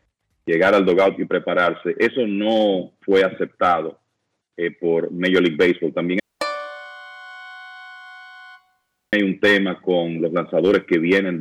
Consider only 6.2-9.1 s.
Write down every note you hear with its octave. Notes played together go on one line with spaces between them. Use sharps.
D5 F#5 C6 C#6